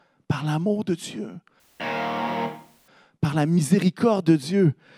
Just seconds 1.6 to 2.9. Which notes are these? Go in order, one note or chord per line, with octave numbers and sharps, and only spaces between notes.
D#2 A#2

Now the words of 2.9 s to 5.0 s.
par la miséricorde de Dieu,